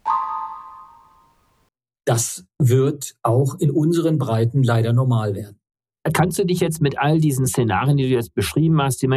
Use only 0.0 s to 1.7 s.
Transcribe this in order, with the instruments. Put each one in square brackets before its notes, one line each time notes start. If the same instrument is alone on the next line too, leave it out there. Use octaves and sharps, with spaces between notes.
[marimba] A5 A#5 C6 C#6 D#6